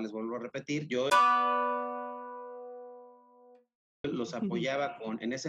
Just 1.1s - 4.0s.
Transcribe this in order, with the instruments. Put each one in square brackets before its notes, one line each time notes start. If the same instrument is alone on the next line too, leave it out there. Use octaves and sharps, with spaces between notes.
[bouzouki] B3 B4 D5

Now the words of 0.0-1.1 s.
les vuelvo a repetir, yo